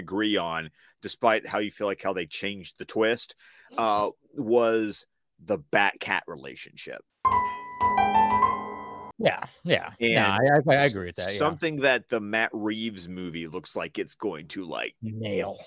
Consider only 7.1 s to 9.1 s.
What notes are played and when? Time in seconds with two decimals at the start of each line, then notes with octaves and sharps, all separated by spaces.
7.25 C6
7.32 B5
7.81 B5
7.98 G5
8.14 A5
8.30 B5
8.42 C6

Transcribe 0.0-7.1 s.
agree on, despite how you feel like how they changed the twist, uh, was the Bat Cat relationship.